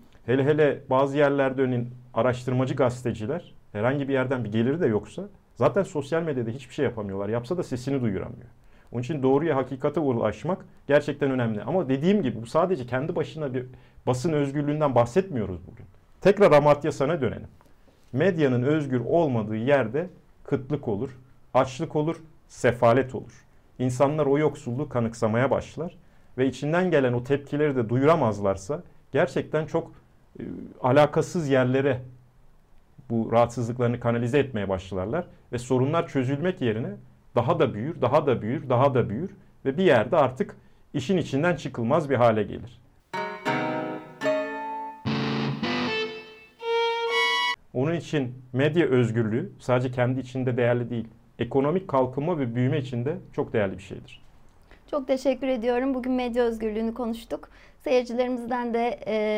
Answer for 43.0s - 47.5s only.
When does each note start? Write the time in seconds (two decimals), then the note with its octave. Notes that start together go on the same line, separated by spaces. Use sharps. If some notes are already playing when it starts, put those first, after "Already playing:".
43.13 F#3 G#3
43.45 C3 D#3 F#3 G#3 B3 C4
44.21 A3 C#4 A4 D#5
45.06 C#3 A3
45.63 B3 F4
45.87 A4
46.62 A#4
47.09 B5 C#6